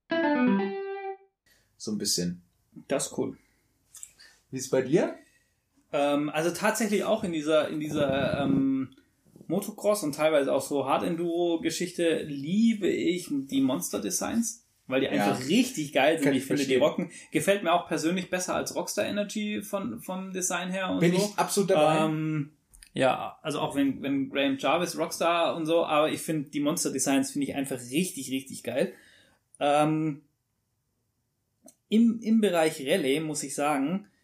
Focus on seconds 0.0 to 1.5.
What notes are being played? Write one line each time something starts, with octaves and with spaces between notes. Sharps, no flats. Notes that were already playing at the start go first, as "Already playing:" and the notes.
E4
D4
B3
G3
G4